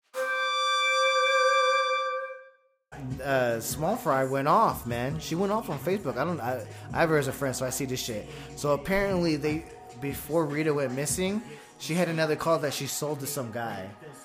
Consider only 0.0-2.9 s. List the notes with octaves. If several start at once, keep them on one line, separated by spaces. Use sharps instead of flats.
C5 D6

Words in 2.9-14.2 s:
uh, Small Fry went off, man. She went off on Facebook. I don't I I have her as a friend, so I see this shit. So apparently they before Rita went missing, she had another call that she sold to some guy,